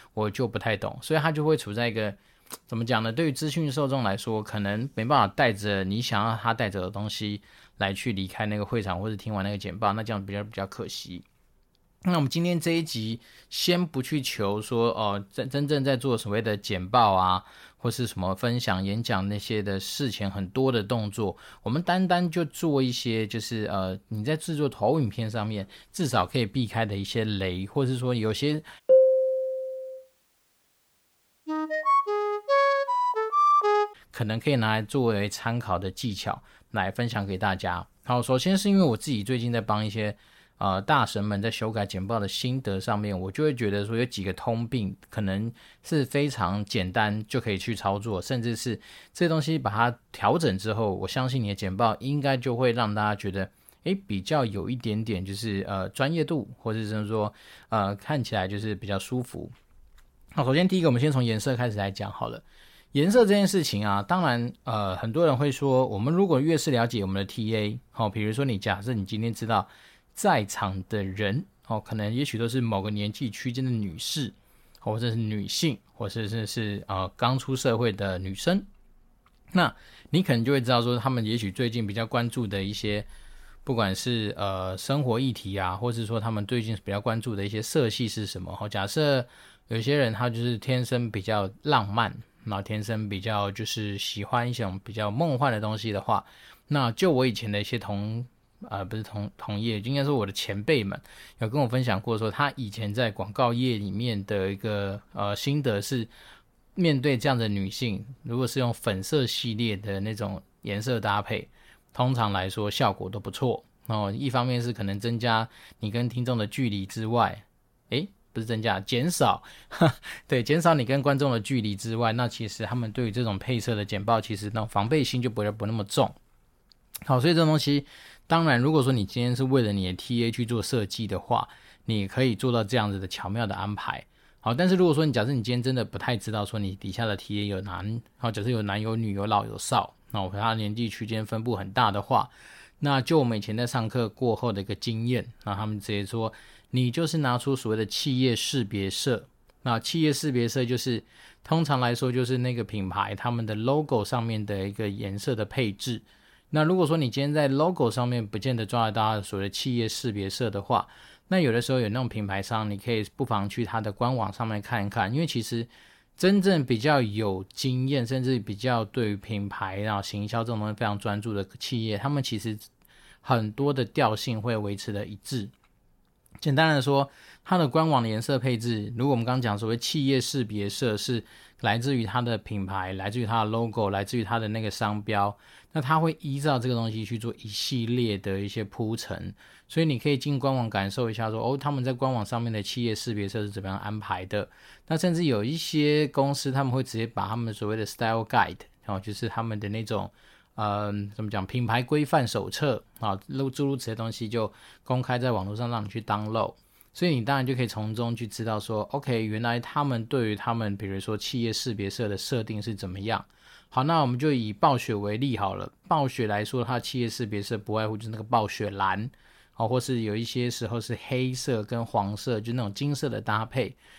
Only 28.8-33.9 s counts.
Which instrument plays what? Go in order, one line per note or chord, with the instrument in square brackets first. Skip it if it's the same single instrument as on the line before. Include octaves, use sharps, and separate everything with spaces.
[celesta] C5
[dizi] D#4
D#5
C#6
G#4
C#5
B5
A4
D6
G#4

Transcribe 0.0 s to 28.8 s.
我就不太懂。所以他就会处在一个怎么讲呢？对于资讯受众来说，可能没办法带着你想要他带着的东西来去离开那个会场，或者听完那个简报，那这样比较比较可惜。那我们今天这一集先不去求说哦，真真正在做所谓的简报啊，或是什么分享演讲那些的事情很多的动作，我们单单就做一些，就是呃，你在制作投影片上面至少可以避开的一些雷，或是说有些